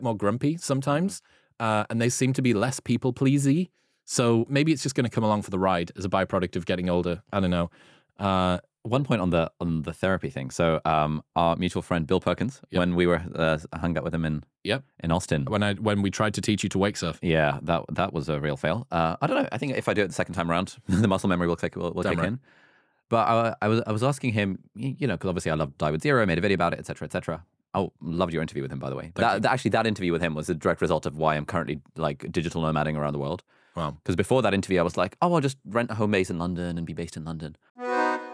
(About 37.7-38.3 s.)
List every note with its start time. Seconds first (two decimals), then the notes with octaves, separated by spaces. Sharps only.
37.78 B3
37.82 B4
37.87 F#4
37.92 C5
37.97 D#4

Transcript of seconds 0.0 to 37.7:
more grumpy sometimes, uh, and they seem to be less people pleasy. So maybe it's just going to come along for the ride as a byproduct of getting older. I don't know. Uh, One point on the on the therapy thing. So, um, our mutual friend Bill Perkins, Yep. when we were uh, hung out with him in yep. in Austin, When I when we tried to teach you to wake surf, Yeah, that that was a real fail. Uh, I don't know. I think if I do it the second time around, the muscle memory will kick will, will kick right. in. But I, I was I was asking him, you know, because obviously I love Die with Zero, made a video about it, etc., etc. Oh, loved your interview with him, by the way. That, that- actually, that interview with him was a direct result of why I'm currently like digital nomading around the world. wow, Because before that interview, I was like, oh, I'll just rent a home base in London and be based in London.